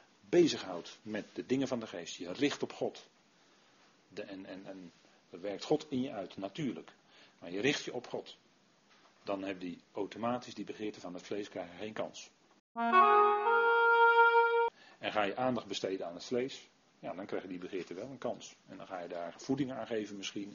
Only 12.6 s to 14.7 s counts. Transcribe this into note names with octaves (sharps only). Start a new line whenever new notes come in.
A#3
F#4
G#4
A#4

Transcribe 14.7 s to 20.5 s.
En ga je aandacht besteden aan het vlees, ja, dan krijgen die begeerte wel een kans. En dan ga je daar voeding aan geven misschien.